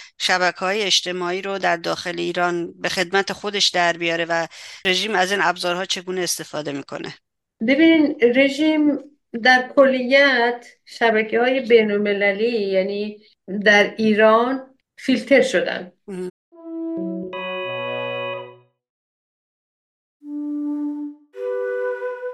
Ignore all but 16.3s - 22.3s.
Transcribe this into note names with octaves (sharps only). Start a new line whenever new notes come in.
E4
F#3
F#3 F#4 C#5 B5 D#6
B2
D4
G4 B4